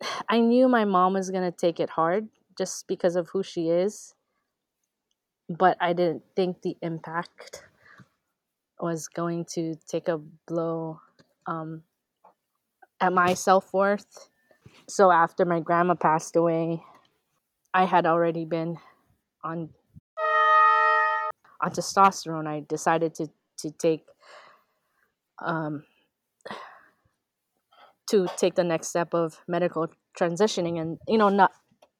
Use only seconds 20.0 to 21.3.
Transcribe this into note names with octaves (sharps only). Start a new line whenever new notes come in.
A4 D#5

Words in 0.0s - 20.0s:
I knew my mom was going to take it hard just because of who she is, but I didn't think the impact was going to take a blow um, at my self worth. So after my grandma passed away, I had already been on